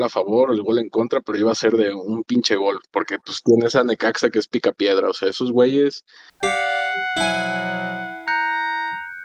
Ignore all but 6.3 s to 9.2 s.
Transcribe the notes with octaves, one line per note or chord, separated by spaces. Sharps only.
G4 D5 F5 F#5 C7 C#7
B2 F3 F#3 E4 G#5
A#5 F#6 G6 C#7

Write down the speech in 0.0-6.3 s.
a favor o el gol en contra, pero iba a ser de un pinche gol, porque pues tienes a Necaxa que es pica piedra, o sea, esos güeyes